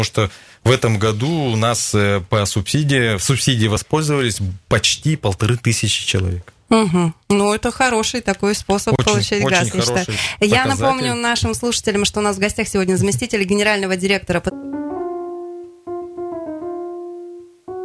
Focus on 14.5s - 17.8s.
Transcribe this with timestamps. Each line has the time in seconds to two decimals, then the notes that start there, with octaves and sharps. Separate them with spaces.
14.51 C#4
14.63 C#4
14.73 D4
14.90 F#4
14.96 F4
15.87 F4
16.02 F4
16.17 F4
16.32 E4
16.46 D#4
16.61 F4
17.68 F#4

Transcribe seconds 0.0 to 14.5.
что в этом году у нас по субсидии, субсидии воспользовались почти полторы тысячи человек. Мгм. Ну, это хороший такой способ Очень- получить очень газ, я считаю. Я напомню нашим слушателям, что у нас в гостях сегодня заместитель генерального директора по